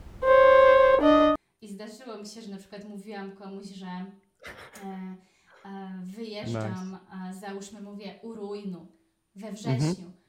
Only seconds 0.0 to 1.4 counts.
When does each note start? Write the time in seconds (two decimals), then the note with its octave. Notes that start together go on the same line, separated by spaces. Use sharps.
0.24 C5 C#5
1.01 D4 D#5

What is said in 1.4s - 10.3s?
I zdarzyło mi się, że na przykład mówiłam komuś, że e, e, wyjeżdżam, nice. załóżmy mówię u ruinu we wrześniu,